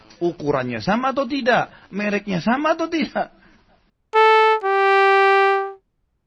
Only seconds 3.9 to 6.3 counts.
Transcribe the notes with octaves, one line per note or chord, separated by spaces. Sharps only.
A4
G4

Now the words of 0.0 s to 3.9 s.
ukurannya sama atau tidak, mereknya sama atau tidak.